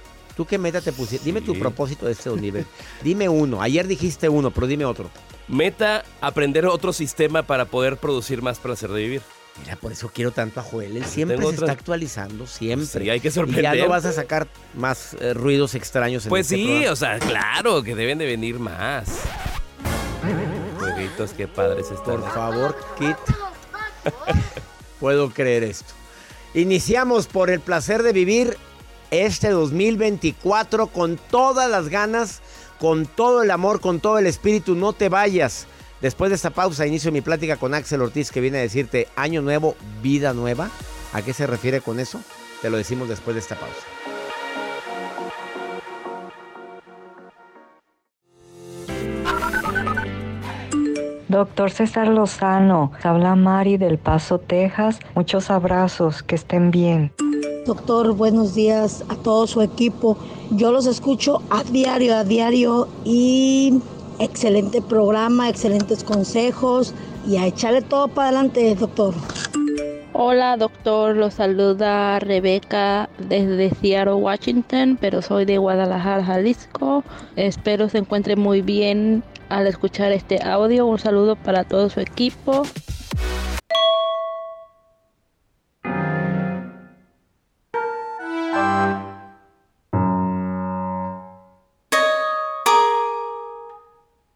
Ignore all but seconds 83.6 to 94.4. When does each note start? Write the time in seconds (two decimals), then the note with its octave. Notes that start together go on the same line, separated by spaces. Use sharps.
83.70 E5 C#6
85.85 F#2 C3 D#3 F#3 B3 C4 F4 G#4
87.74 A#4 A5
88.19 E4 F#5
88.53 G2 D5 G5 A5 C6 E6
89.93 F#2
91.92 C#5 D#5
92.66 G#4 A#4 D6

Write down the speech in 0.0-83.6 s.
¿Tú qué meta te pusiste? Dime tu propósito de este nivel. dime uno. Ayer dijiste uno, pero dime otro. Meta, aprender otro sistema para poder producir más placer de vivir. Mira, por eso quiero tanto a Joel. Él siempre se está actualizando, siempre. Sí, hay que sorprender. Y ya no vas a sacar más eh, ruidos extraños en Pues este sí, o sea, claro que deben de venir más. Jueguitos, qué padres están. Por favor, Kit. Puedo creer esto. Iniciamos por el placer de vivir este 2024 con todas las ganas, con todo el amor, con todo el espíritu. No te vayas. Después de esta pausa, inicio mi plática con Axel Ortiz, que viene a decirte año nuevo, vida nueva. ¿A qué se refiere con eso? Te lo decimos después de esta pausa. Doctor César Lozano, habla Mari del Paso, Texas. Muchos abrazos, que estén bien. Doctor, buenos días a todo su equipo. Yo los escucho a diario, a diario y Excelente programa, excelentes consejos y a echarle todo para adelante, doctor. Hola doctor, los saluda Rebeca desde Seattle, Washington, pero soy de Guadalajara, Jalisco. Espero se encuentre muy bien al escuchar este audio. Un saludo para todo su equipo.